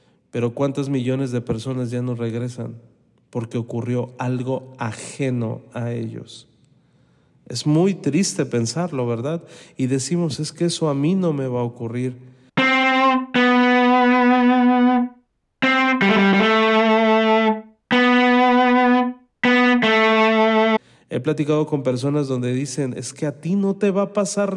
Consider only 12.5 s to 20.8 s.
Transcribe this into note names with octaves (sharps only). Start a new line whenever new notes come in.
C4
B3
C4
G3
A3
G3
G3
A3
B3
B3
A3